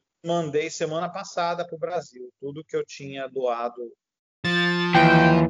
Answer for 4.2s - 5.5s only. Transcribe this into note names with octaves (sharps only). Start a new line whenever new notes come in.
F3 A6
D#2 E3 G5